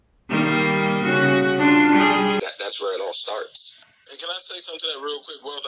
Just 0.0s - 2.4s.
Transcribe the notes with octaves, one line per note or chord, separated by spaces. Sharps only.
D#3 G3 A#3
C#3 F#4
D4 F4
G3 G#4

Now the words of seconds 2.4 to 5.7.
That that's where it all starts. Hey, can I say something to that real quick, Wealth?